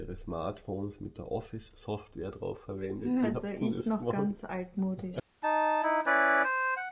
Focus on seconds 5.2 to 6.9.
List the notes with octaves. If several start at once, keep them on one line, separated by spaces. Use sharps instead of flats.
D#4 A5
D#4 E4
C#4 E4 B4 D5
C5
F#5